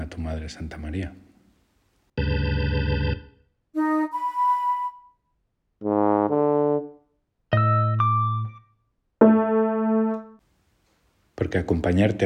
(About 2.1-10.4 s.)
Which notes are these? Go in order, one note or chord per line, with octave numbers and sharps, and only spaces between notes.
D2 G2 C#3 B4 A5 G6
D#4
B5
G#2
D3
A2 D#5 E6
D6
A3